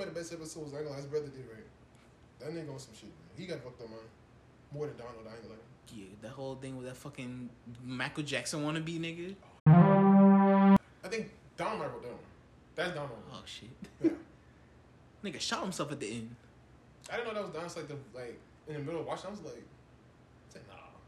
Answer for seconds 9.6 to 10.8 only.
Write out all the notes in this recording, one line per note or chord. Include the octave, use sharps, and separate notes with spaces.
D#3
F3
G3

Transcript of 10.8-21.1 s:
I think Wrote that one. That's Donald. Oh shit, Yeah. nigga shot himself at the end. I didn't know that was Donald. Like the like in the middle of watching, I was like, I said, nah.